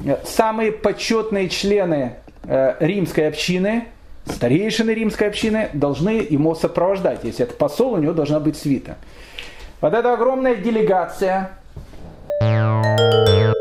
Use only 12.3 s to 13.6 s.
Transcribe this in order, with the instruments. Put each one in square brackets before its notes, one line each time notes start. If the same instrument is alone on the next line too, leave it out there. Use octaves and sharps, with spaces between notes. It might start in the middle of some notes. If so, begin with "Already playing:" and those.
Already playing: [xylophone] D5
[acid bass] A2
[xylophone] D#5
A#4
A4
[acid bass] G2 [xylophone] C5
[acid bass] A2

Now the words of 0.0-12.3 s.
самые почетные члены э, римской общины, старейшины римской общины, должны его сопровождать. Если это посол, у него должна быть свита. Вот эта огромная делегация,